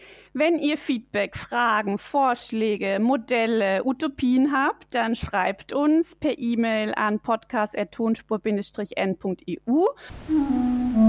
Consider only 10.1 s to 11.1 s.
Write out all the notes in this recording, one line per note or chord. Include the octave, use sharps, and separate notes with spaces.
D#4
C#4
B3
A3